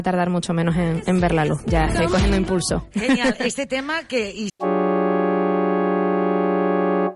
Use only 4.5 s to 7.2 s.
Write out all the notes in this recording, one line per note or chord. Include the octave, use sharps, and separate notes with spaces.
F#3 D4 F4 G4 G#4 C#5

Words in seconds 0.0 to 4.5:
tardar mucho menos en, en ver la luz, ya estoy cogiendo impulso. Genial. Este tema que, y